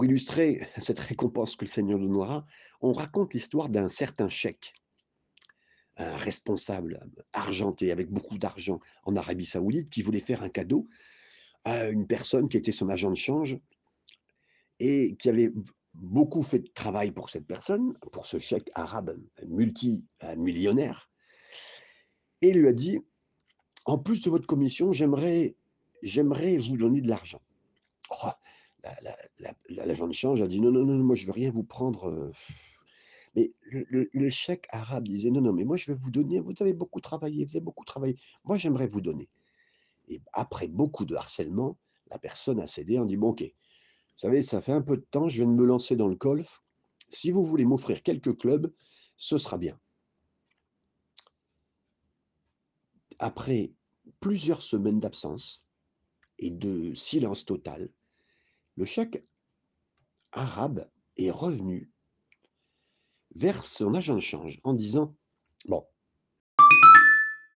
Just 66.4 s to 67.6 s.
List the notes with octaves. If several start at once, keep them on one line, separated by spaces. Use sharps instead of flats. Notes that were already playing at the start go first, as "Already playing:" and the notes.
D6
D#7
E6
A6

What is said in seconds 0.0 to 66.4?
illustrer cette récompense que le Seigneur donnera, on raconte l'histoire d'un certain cheikh un responsable argenté avec beaucoup d'argent en Arabie Saoudite qui voulait faire un cadeau à une personne qui était son agent de change et qui avait beaucoup fait de travail pour cette personne, pour ce cheikh arabe multimillionnaire et lui a dit: «En plus de votre commission, j'aimerais j'aimerais vous donner de l'argent». Oh, la la l'agent de change a dit: «Non, non, non, moi je veux rien vous prendre, heu» mais le cheikh arabe disait: «Non, non, mais moi je vais vous donner, vous avez beaucoup travaillé, vous avez beaucoup travaillé, moi j'aimerais vous donner» et après beaucoup de harcèlement, la personne a cédé en dit: «Bon OK, savez, ça fait un peu de temps, je viens de me lancer dans le golf. Si vous voulez m'offrir quelques clubs, ce sera bien». Après plusieurs semaines d'absence et de silence total, le cheikh arabe est revenu vers son agent de change en disant: «Bon,